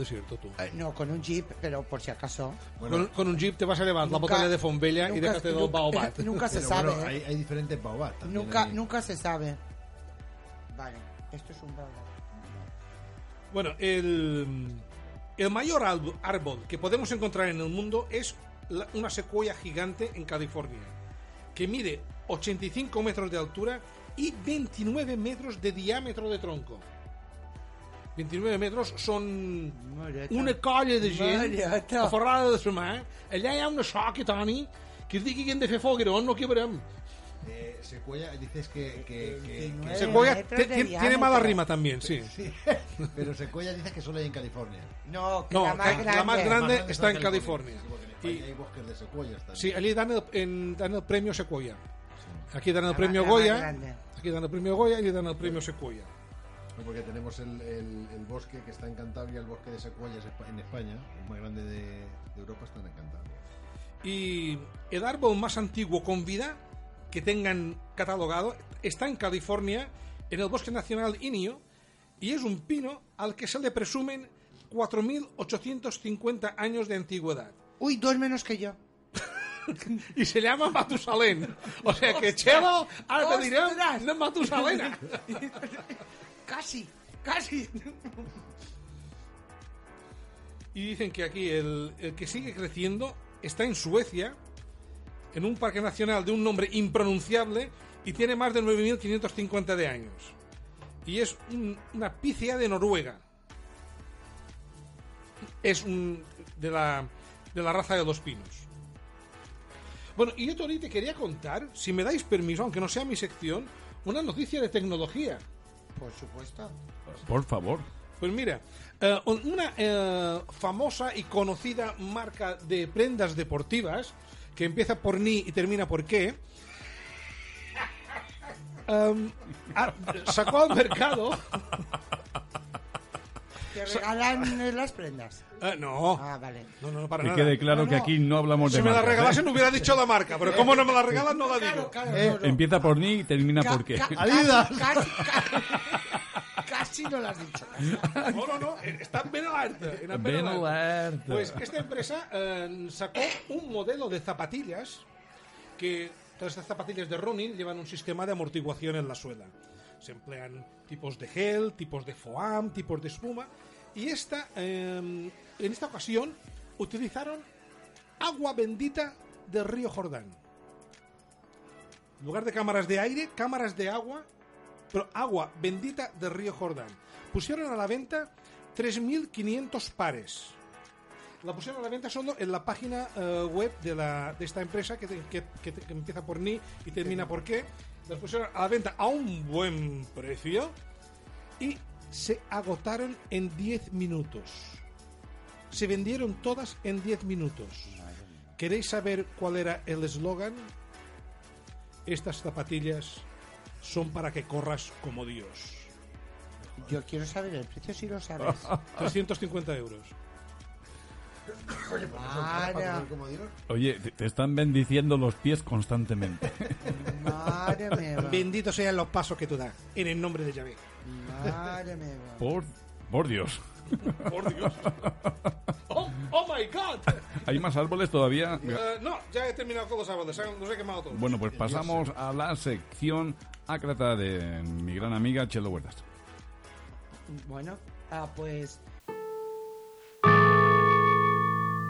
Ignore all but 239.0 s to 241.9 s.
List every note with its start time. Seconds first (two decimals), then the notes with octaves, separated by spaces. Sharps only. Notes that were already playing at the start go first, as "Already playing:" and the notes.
239.08 A4
240.24 A2 E3 A3 G#4 C#6 D6 A6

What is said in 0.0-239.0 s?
desierto tú. Eh, no, con un jeep, pero por si acaso. con, con un jeep te vas a llevar la botella de Fombella y déjate nunca- baobab. Nunca se Pero sabe. bueno, ¿eh? hay, hay diferentes baobab también Nunca, nunca se sabe. Vale, esto es un baobab. Bueno, el, el mayor árbol que podemos encontrar en el mundo es la- una secuoya gigante en California, que mide 85 metros de altura y 29 metros de diámetro de tronco. 29 metros són una colla de gent aferrada de sa mà. Allà hi ha una soca, Toni, que es digui que hem de fer foguerón, no que veurem. Eh, Secuella, dices que... que, que- 29 que- te- de tiene, mala rima también, sí. Sí, pero Secuella dices que solo hay en California. No, que No, la más que grande. la más grande Más está en California. Sí, Y- hay bosques de secuoyas también. Sí, allí dan el, en- dan el premio Sequoia. Aquí dan el La premio la Goya. grande. Aquí dan el premio Goya y dan el premio Sequoia. No, Porque tenemos el, el- el bosque que está en Cantabria, el bosque de secuoyas en España, el más grande de, de Europa está en Cantabria. Y el árbol más antiguo con vida que tengan catalogado está en California, en el Bosque Nacional Inio, y es un pino al que se le presumen 4.850 años de antigüedad. Uy, dos menos que yo. Y se llama Matusalén. O sea que, Chelo, ahora te diré ¡Ostras! de Matusalena. Casi, casi. Y dicen que aquí el, el que sigue creciendo está en Suecia, en un parque nacional de un nombre impronunciable y tiene más de 9.550 de años. Y es un- una pícea de Noruega. Es un, de, la, de la raza de los pinos. Bueno, y yo, Tony, te quería contar, si me dais permiso, aunque no sea mi sección, una noticia de tecnología. Por supuesto. Por favor. Pues mira, eh, una eh, famosa y conocida marca de prendas deportivas que empieza por ni y termina por qué em, sacó al mercado. ¿Te regalan eh, las prendas? Eh, no, Ah, vale. no, no, para Que nada. quede claro No, que no. aquí no hablamos de Si me la marcas, ¿eh? regalasen hubiera dicho la marca, pero como no me la regalan no la digo. claro, Eh, no, no. Empieza por ni y termina Ca- por qué. ca- Adidas. Casi, casi, casi no lo has dicho. No, no, no, está ben alerta. era ben Ben alerta. alerta. Pues esta empresa eh, sacó un modelo de zapatillas que todas estas zapatillas de running llevan un sistema de amortiguación en la suela. Se emplean tipos de gel, tipos de foam, tipos de espuma. Y esta, eh, en esta ocasión utilizaron agua bendita del río Jordán. En lugar de cámaras de aire, cámaras de agua, pero agua bendita del río Jordán. Pusieron a la venta 3.500 pares. La pusieron a la venta solo en la página eh, web de, la, de esta empresa que, te- que- que te- que empieza por ni y termina por qué. Las pusieron a la venta a un buen precio y se agotaron en 10 minutos. Se vendieron todas en 10 minutos. ¿Queréis saber cuál era el eslogan? Estas zapatillas son para que corras como Dios. Yo quiero saber el precio si lo sabes. 350 euros. Oye, pues eso, Madre. para comer como Dios. Oye, te, te están bendiciendo los pies constantemente. Madre mía. Benditos sean los pasos que tú das. En el nombre de Yahvé. Madre mía. Por, por Dios. Por Dios. Oh, oh my God. ¿Hay más árboles todavía? Eh, no, ya he terminado con los árboles. Los he quemado todos. Bueno, pues pasamos a la sección ácrata de mi gran amiga Chelo Huertas. Bueno, ah, pues